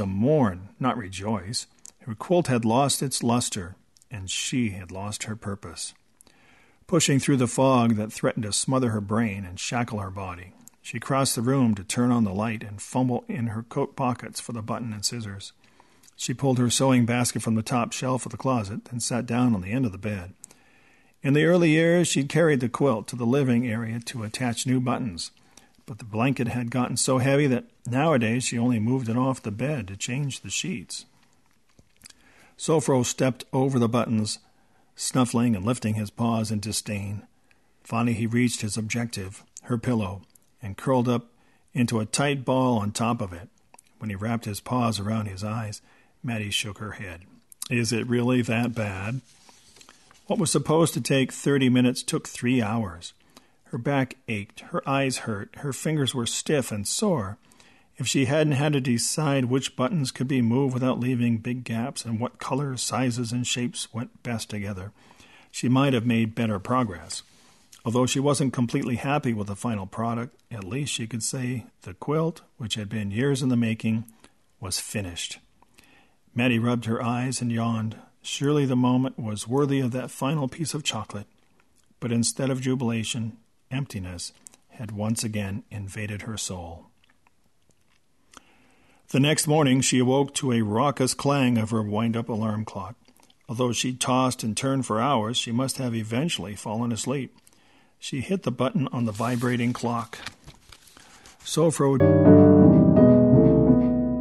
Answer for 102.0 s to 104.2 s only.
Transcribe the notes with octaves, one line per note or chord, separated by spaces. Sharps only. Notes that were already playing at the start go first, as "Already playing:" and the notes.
Already playing: G2 D#3 G3 C#5
G2 D3 F#3 A3 D#5
E2 C3 D#3 G3
B2 G#3 B3 D#5
C#2 C3 E3 A3
B3